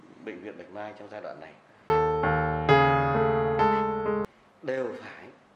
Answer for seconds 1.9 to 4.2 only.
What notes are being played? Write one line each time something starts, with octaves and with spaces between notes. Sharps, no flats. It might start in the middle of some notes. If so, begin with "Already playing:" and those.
Already playing: D#2 A4
D#2
C#3 G#4
A3
G#3 A4
G#3